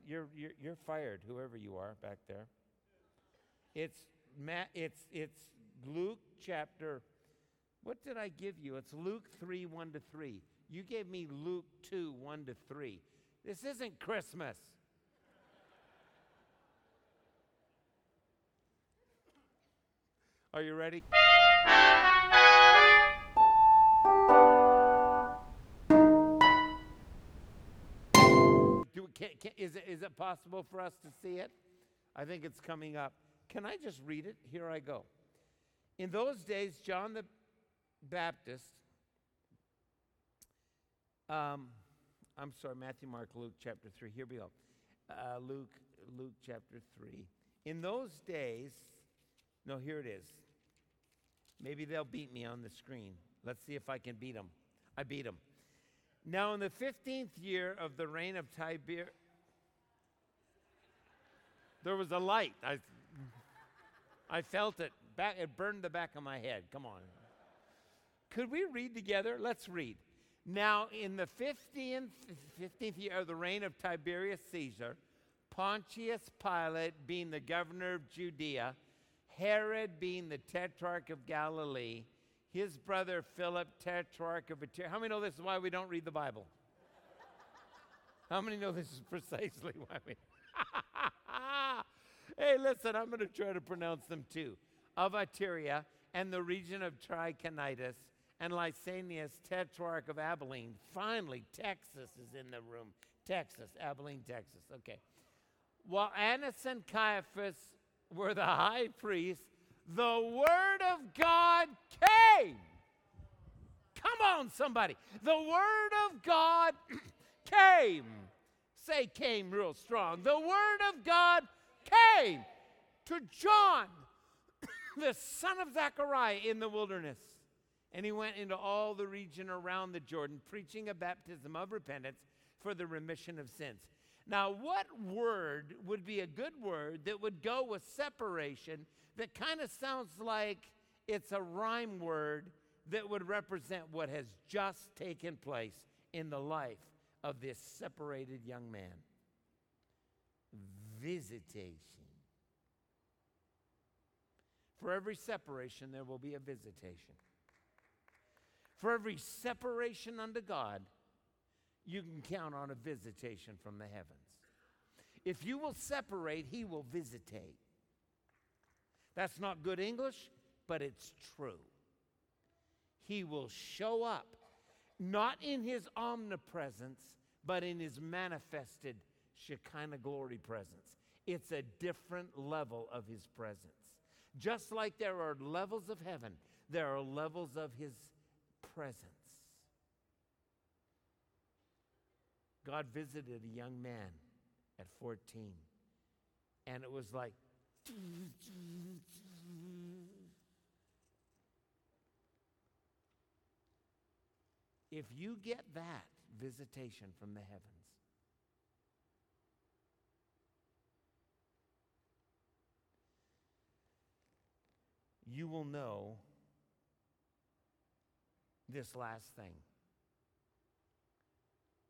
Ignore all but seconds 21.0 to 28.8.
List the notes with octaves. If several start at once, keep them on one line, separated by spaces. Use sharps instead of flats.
D#5 F5
A3 C4 D4 E4 F#4 G4
F#4
F#4 B4 D#5 F#5 G#5
G#4 D5
A5
G4
B3 D4 F#5
D#4
B5
G1 A2 C3 C6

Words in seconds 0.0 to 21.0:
You're, you're, you're fired, whoever you are back there. It's, it's, it's Luke chapter, what did I give you? It's Luke 3 1 to 3. You gave me Luke 2 1 to 3. This isn't Christmas. Are you ready?